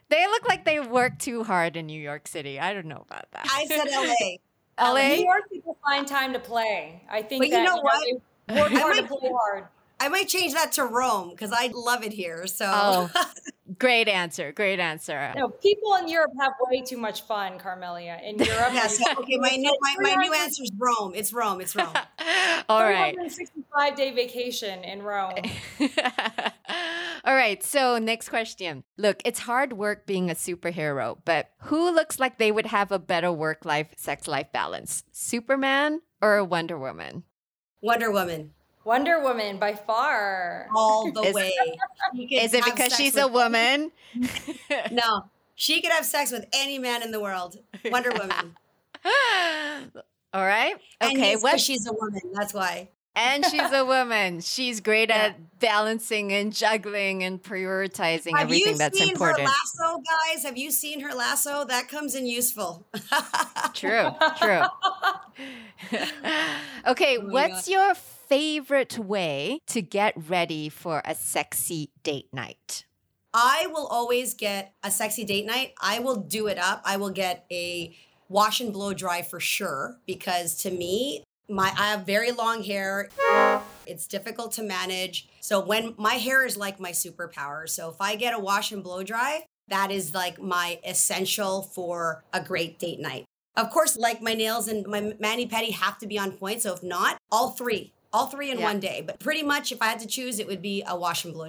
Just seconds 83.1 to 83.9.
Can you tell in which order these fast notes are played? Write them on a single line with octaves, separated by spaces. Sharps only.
C#5 A#4 G#4 G#3 C4